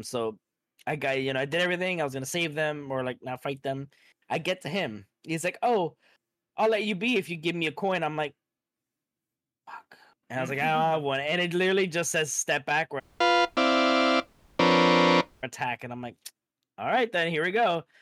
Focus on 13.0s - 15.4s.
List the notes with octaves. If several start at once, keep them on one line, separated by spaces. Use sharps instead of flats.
F4 B4 F5
C4 E4 D5 F5
F3 C4 D4 A#4 B4 C#5